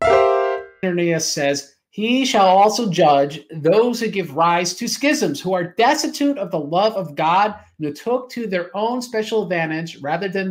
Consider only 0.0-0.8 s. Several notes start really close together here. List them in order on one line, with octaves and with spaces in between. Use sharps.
E5 F5 A#4 G4 C5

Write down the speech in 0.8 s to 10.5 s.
Irenaeus says, He shall also judge those who give rise to schisms, who are destitute of the love of God, and who took to their own special advantage rather than